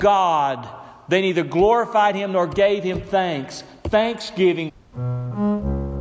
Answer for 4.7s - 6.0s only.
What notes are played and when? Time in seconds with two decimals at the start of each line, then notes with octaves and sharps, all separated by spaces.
4.94 B2
5.34 G#3
5.63 C#2